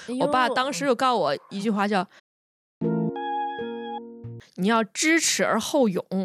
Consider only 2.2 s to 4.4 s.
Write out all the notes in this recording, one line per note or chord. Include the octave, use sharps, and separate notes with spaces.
E3 A3 C#4 F4 A#4
G#5
A#3 A#4
A#2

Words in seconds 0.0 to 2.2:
哎我爸当时就告诉我一句话叫